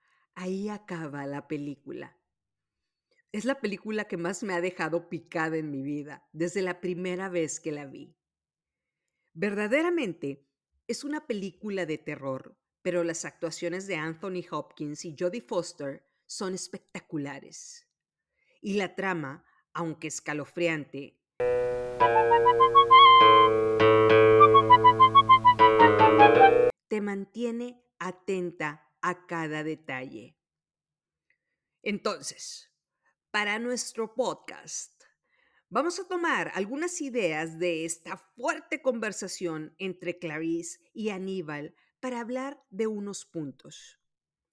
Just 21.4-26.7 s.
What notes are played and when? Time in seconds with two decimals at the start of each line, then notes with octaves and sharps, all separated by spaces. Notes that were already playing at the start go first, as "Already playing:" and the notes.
Already playing: B2
22.00 A#2 B5
22.15 A5
22.31 A#5
22.45 B5
22.60 C6
22.75 C#6
22.91 C6
22.99 C#6
23.05 C6
23.20 A2
23.80 A2
24.09 A2
24.40 D6
24.54 C#6
24.70 B5
24.84 B5
25.00 C6
25.15 C#6
25.29 C6
25.45 B5
25.59 A2 B5
25.79 G#2 A#5
25.99 A2 A5
26.19 A#2 G#5
26.35 B2 G5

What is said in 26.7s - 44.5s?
te mantiene atenta a cada detalle. Entonces, para nuestro podcast, vamos a tomar algunas ideas de esta fuerte conversación entre Clarice y Aníbal para hablar de unos puntos.